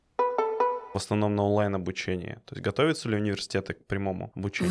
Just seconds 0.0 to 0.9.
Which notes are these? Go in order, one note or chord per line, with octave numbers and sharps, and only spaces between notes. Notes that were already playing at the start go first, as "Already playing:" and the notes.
B4
A4
B4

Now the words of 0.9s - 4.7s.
основном на онлайн-обучении? То есть готовятся ли университеты к прямому обучению?